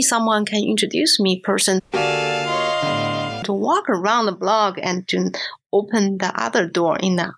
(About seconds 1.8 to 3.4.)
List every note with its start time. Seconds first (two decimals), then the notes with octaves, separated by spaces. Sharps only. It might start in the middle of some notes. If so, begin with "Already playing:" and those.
1.94 D3 A#3 F#4 G4 A4 D5 F5 G#5
2.47 F4 C#5 D#5 C6
2.82 A2 D3 G3 B3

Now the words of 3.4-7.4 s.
to walk around the block and to open the other door in the